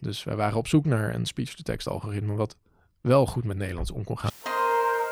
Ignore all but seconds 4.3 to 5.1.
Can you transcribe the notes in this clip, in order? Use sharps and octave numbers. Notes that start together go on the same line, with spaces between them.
A#4 C5 D#5 C6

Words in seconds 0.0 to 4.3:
Dus wij waren op zoek naar een speech-to-text algoritme wat wel goed met Nederlands om kon gaan.